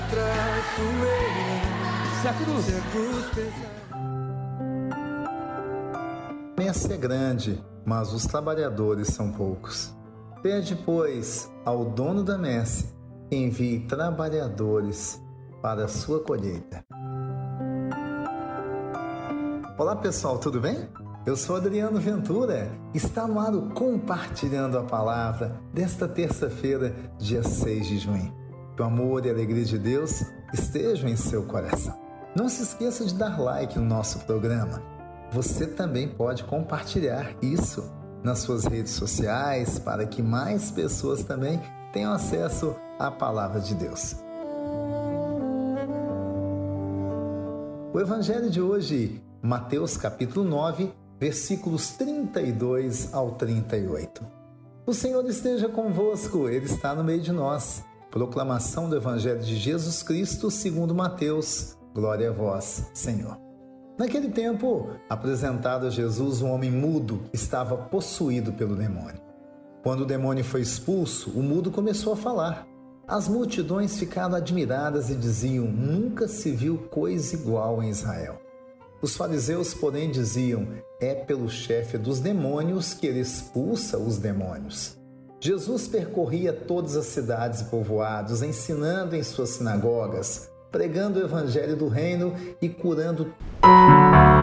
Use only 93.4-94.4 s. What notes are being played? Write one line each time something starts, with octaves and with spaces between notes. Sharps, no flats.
F#3 B5
D3
D2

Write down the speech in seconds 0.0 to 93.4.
traço eu. Se a cruz. Se a cruz pesar. A messe é grande, mas os trabalhadores são poucos. Pede, pois, ao dono da messe envie trabalhadores para a sua colheita. Olá pessoal, tudo bem? Eu sou Adriano Ventura. Está no ar o Compartilhando a Palavra desta terça-feira, dia 6 de junho. Que o amor e a alegria de Deus estejam em seu coração. Não se esqueça de dar like no nosso programa. Você também pode compartilhar isso nas suas redes sociais para que mais pessoas também tenham acesso à palavra de Deus. O evangelho de hoje Mateus capítulo 9, versículos 32 ao 38. O Senhor esteja convosco, Ele está no meio de nós. Proclamação do Evangelho de Jesus Cristo segundo Mateus. Glória a vós, Senhor. Naquele tempo, apresentado a Jesus um homem mudo, estava possuído pelo demônio. Quando o demônio foi expulso, o mudo começou a falar. As multidões ficaram admiradas e diziam: Nunca se viu coisa igual em Israel. Os fariseus, porém, diziam: é pelo chefe dos demônios que ele expulsa os demônios. Jesus percorria todas as cidades e povoados, ensinando em suas sinagogas, pregando o evangelho do reino e curando